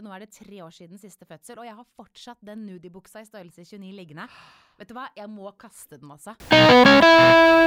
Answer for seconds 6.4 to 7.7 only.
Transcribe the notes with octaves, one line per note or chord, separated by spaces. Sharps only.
B2 D#4 D#5
B3 B4
G#3 C#4 C#5
E4 E5
B2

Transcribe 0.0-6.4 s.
Nå er det tre år siden siste fødsel, og jeg har fortsatt den nudibuksa i størrelse 29 liggende. Vet du hva, jeg må kaste den, altså.